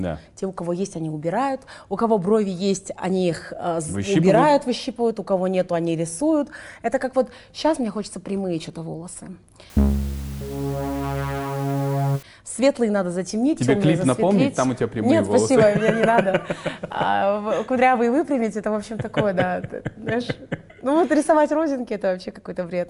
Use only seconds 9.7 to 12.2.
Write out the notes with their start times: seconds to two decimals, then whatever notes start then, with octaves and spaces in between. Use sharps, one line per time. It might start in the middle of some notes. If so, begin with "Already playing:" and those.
9.76 C#2
10.41 C#3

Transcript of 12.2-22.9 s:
Светлые надо затемнить, Тебе темные клип напомнить? Там у тебя прямые Нет, волосы. спасибо, мне не надо. А, кудрявые выпрямить, это, в общем, такое, да. Знаешь, ну вот рисовать родинки, это вообще какой-то бред.